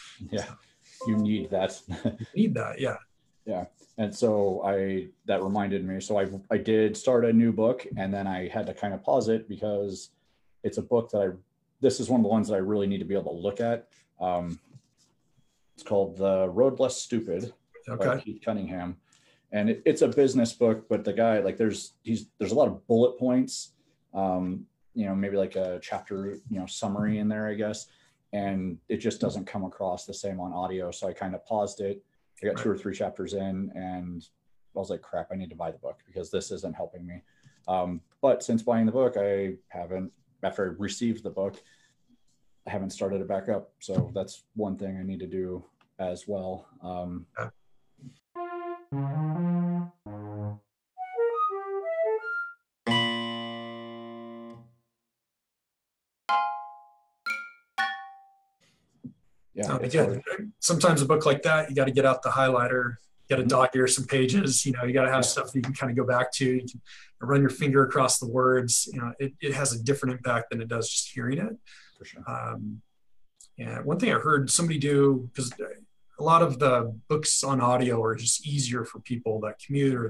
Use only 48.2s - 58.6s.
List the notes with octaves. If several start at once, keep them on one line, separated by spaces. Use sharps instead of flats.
F4
C#3
D#3
F3
G#2
F#5
A#4
D#6
G4
E5
A4
F6
A#2 B5
F5 G#5 C6 F6
F6 C#7 D7
G5 C#6 F#6 A6 A#6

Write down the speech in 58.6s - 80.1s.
yeah. yeah sometimes a book like that, you got to get out the highlighter, you got to mm-hmm. dog ear some pages. You know, you got to have yeah. stuff that you can kind of go back to. You can run your finger across the words. You know, it, it has a different impact than it does just hearing it. For sure. Um, yeah. One thing I heard somebody do because a lot of the books on audio are just easier for people that commute or